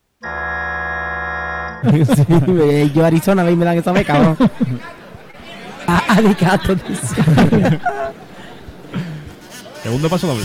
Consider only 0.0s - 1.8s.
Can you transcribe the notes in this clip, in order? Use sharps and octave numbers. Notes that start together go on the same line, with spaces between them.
D2 E3 F4 G#6 A#6